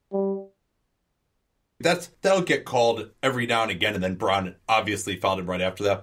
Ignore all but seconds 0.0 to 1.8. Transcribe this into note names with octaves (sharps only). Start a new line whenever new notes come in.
G3